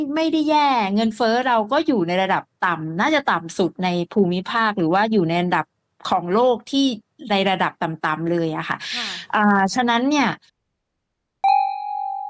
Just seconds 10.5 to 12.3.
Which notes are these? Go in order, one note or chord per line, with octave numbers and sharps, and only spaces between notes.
G5 G#5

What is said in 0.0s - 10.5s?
ไม่ได้แย่ เงินเฟ้อเราก็อยู่ในระดับต่ำน่าจะต่ำสุดในภูมิภาค หรือว่าอยู่ในระดับของโลกที่ในระดับต่ำๆเลยอะค่ะค่ะอ่าฉะนั้นเนี่ย